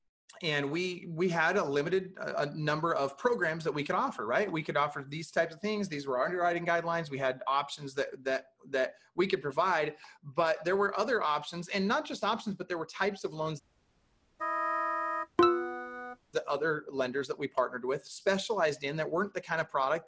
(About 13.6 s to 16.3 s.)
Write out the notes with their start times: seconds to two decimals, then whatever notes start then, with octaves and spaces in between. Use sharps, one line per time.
14.40 E4 D#5
15.39 B3 F4 F#5 E6